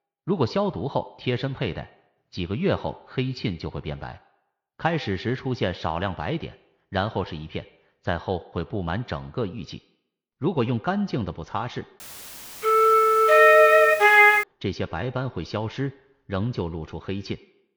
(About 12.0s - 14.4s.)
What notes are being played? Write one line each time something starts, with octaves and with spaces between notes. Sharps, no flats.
A4
D#5
G#4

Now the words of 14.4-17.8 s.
这些白斑会消失，仍旧露出黑沁，